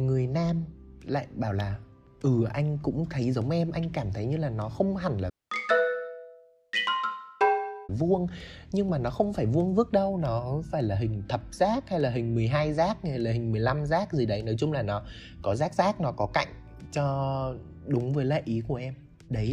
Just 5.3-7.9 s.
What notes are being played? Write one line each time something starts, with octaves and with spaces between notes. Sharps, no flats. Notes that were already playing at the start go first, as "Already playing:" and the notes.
D#6 C7 C#7
B4 E5 E6 F#6 A6
A#6 B6 D#7 F#7 G7
C6 F6
E6 F6
G#4 G5 B5 G6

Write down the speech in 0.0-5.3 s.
người nam lại bảo là ừ anh cũng thấy giống em. Anh cảm thấy như là nó không hẳn là